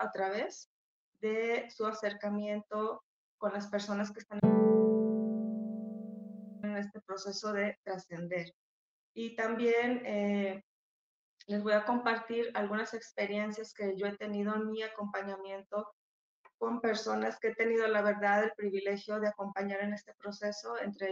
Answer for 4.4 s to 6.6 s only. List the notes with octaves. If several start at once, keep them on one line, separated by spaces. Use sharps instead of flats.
G3 A3 B4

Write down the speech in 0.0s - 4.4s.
a través de su acercamiento con las personas que están